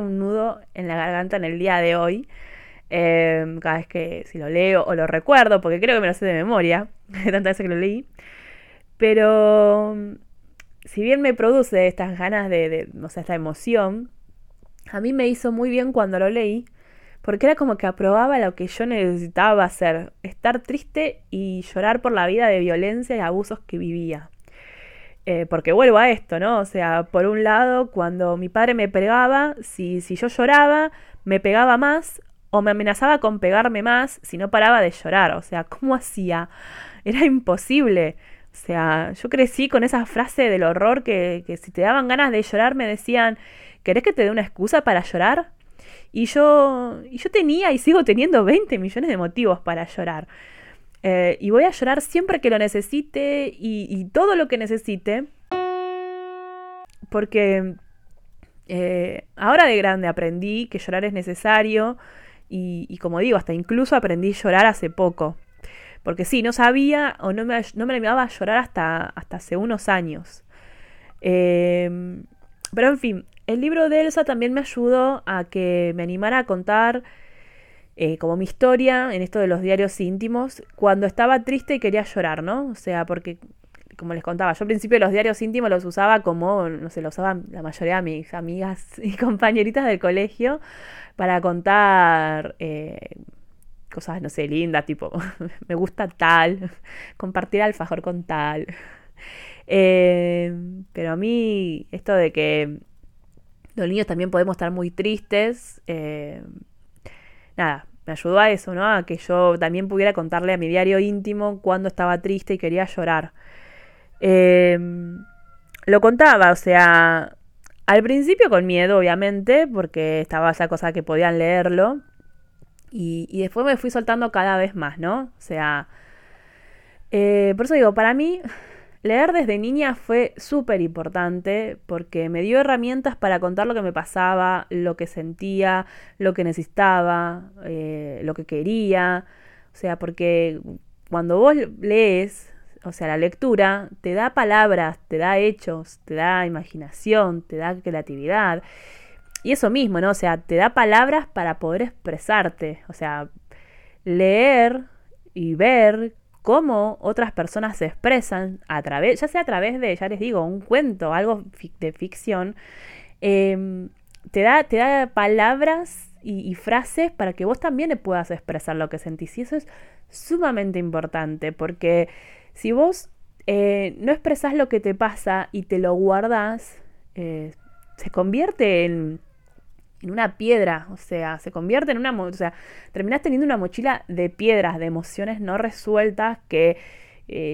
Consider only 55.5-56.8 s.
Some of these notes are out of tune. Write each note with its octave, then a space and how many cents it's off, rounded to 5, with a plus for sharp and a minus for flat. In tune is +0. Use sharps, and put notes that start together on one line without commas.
F#4 -20